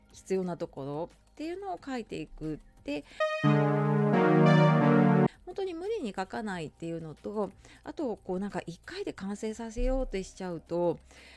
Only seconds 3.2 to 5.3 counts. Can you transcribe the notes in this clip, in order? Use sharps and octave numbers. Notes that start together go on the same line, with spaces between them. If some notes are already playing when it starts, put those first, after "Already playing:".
Already playing: D#5
D3 G#3
D#3 F#3 A#3
D5
D3 F#3 A#3